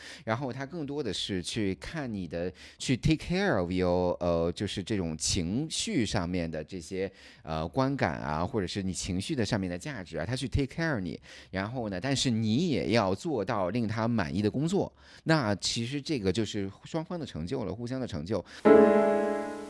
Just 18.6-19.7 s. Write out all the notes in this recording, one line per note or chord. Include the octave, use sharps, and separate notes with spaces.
G#3 A3 D4 E4 A4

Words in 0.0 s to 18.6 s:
然后他更多的是去看你的，去 take care of you，呃，就是这种情绪上面的这些 呃观感啊，或者是你情绪的上面的价值啊，他去 take care 你。然后呢，但是你也要做到令他满意的工作。那其实这个就是双方的成就了，互相的成就。